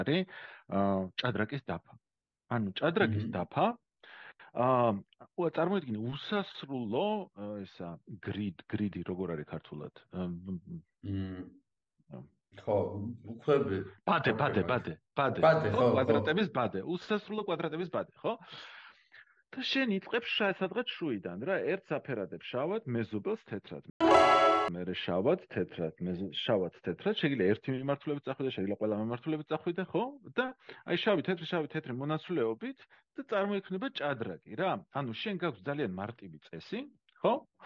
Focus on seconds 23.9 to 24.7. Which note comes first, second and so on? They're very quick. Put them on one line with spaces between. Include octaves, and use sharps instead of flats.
E4 F#4 G#4 C#5 E5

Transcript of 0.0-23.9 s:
არის ჭადრაკის დაფა. ანუ ჭადრაკის დაფა აა წარმოიდგინე უსასრულო ესა გრიდ გრიდი როგორ არის ქართულად? ხო, უხვები. ბადე, ბადე, ბადე, ბადე. ბადე, ხო, კვადრატების ბადე, უსასრულო კვადრატების ბადე, ხო? და შენ იწყებ სადღაც შუიდან რა, ერთ საფერადებს შავად, მეზობელს თეთრად,